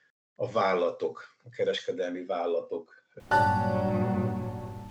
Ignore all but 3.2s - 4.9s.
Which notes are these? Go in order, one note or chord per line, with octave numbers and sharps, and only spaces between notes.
G2 A#2 F#3 G3 C#4 D4 A5 F#6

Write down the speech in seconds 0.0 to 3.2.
a vállalatok, a kereskedelmi vállalatok